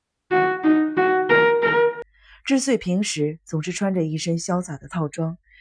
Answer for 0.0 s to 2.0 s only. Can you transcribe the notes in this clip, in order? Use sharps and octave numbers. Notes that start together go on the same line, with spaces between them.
F#4
D#4
F#4
A#4
A#4